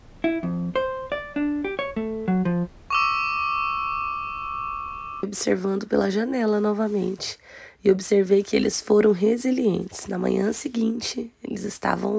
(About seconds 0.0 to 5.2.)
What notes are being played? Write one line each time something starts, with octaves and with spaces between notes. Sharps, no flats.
E4
F2
C5
D5
D4
G4
C#5
A3
F#3
F3
C#6 D6 E6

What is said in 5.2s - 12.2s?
observando pela janela novamente e observei que eles foram resilientes. Na manhã seguinte, eles estavam